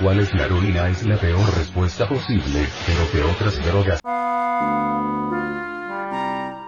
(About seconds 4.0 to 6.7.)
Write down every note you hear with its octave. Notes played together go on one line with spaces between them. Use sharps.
B3 F5
D2
F4
G3
C2 A#5